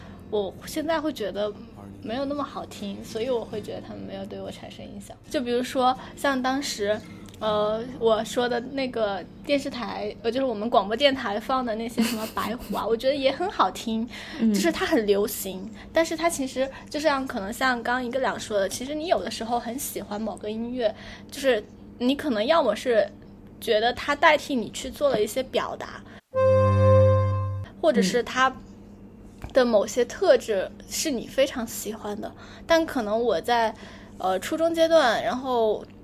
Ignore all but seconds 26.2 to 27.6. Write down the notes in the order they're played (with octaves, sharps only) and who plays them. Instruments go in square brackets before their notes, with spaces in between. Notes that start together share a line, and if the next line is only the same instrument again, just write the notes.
[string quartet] G2 [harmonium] C5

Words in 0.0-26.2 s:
我现在会觉得没有那么好听，所以我会觉得他们没有对我产生影响。就比如说像当时。呃，我说的那个电视台，呃，就是我们广播电台放的那些什么白虎啊， 我觉得也很好听，就是它很流行，但是它其实就像可能像刚一个两说的，其实你有的时候很喜欢某个音乐，就是你可能要么是觉得它代替你去做了一些表达，